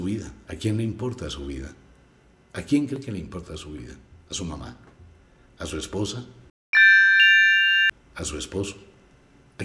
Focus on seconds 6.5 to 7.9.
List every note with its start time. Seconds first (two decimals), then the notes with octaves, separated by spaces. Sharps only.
6.73 G6 A6 D7
7.20 F7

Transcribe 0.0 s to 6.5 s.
vida. ¿A quién le importa su vida? ¿A quién cree que le importa su vida? ¿A su mamá? ¿A su esposa?